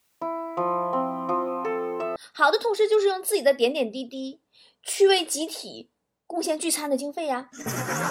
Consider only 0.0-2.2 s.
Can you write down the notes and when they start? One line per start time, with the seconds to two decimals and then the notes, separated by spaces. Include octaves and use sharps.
0.21 E4
0.57 F3
0.93 C4
1.29 F3
1.65 A4
2.00 E5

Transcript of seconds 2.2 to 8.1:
好的同事就是用自己的点点滴滴去为集体贡献聚餐的经费呀。